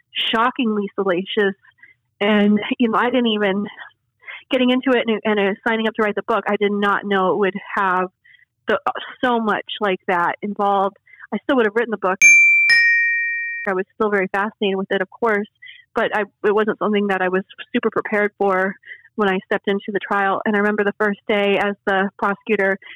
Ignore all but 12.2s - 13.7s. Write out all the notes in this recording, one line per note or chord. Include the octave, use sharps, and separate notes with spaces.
D7
A#6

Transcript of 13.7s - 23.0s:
I was still very fascinated with it, of course, but I, it wasn't something that I was super prepared for when I stepped into the trial. And I remember the first day as the prosecutor